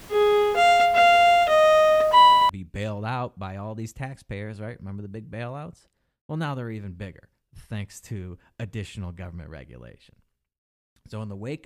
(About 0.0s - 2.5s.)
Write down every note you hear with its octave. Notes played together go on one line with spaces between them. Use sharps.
G#4
F5
F5
D#5
B5